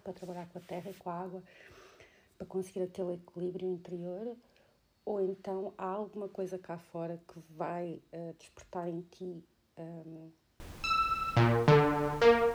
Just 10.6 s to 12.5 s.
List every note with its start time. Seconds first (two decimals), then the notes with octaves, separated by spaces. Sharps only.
10.84 E6
11.37 A#2
11.68 D3
12.22 A#3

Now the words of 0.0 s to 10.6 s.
para trabalhar com a terra e com a água, para conseguir aquele equilíbrio interior, ou então há alguma coisa cá fora que vai uh, despertar em ti um,